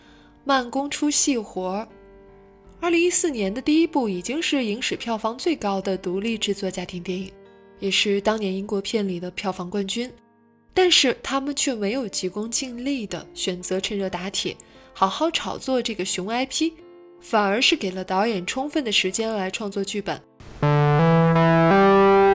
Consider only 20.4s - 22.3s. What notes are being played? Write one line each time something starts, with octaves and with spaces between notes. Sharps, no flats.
D3
E3
E3
G3